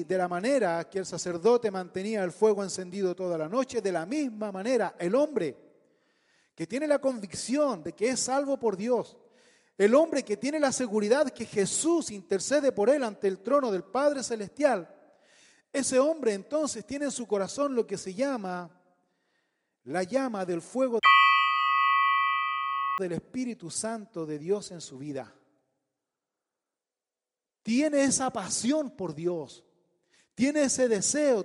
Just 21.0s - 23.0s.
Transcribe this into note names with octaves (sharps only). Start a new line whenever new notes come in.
C#6 D#6 B6 D7 G7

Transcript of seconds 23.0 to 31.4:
del Espíritu Santo de Dios en su vida. Tiene esa pasión por Dios, tiene ese deseo,